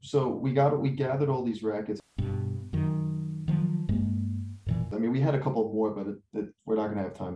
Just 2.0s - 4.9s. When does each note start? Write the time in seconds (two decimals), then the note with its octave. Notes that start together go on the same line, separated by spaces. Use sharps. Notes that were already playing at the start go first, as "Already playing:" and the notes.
2.18 G2 B2
2.73 F#2 D#3
3.48 D#3 F3 F#3
3.89 G2 G#3 A#3
4.66 F#2 A#2 E3